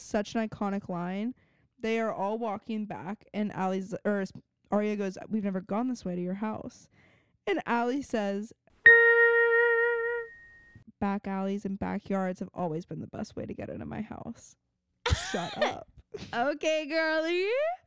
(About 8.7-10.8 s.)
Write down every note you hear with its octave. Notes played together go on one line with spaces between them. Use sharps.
A#4 A#6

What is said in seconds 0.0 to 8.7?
such an iconic line. They are all walking back, and Ali's or Aria goes, "We've never gone this way to your house," and Ali says,